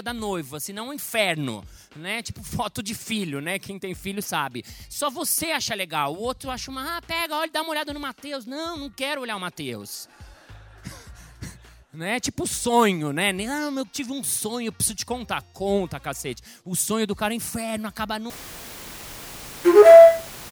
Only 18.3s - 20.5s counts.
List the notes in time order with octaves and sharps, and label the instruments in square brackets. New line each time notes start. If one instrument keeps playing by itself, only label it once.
[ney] F4
G#4
E5